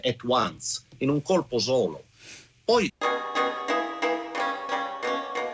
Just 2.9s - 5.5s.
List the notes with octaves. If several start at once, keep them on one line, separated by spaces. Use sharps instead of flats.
B2 G3 C#4 G#4
B2 G3 C#4 G#4
E3 A#3 E4 G#4
E3 A#3 E4 G#4
C#3 G3 C#4
C#3 G3 C#4
B2 A#3 C#4
B2 A#3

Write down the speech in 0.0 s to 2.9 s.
at once, in un colpo solo. Poi